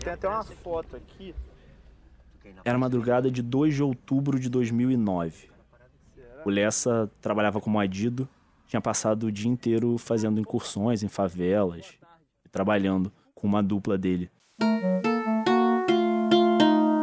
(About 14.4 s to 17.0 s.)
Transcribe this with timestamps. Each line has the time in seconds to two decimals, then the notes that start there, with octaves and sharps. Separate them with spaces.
14.61 A3 A#4
14.82 F#3
15.04 A#3 A4
15.25 A3
15.46 A#3 F#4
15.88 A3 F4
16.31 F4
16.60 D#4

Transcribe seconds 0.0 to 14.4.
tenho até uma foto aqui. Era madrugada de 2 de outubro de 2009. O Lessa trabalhava como adido, tinha passado o dia inteiro fazendo incursões em favelas e trabalhando com uma dupla dele,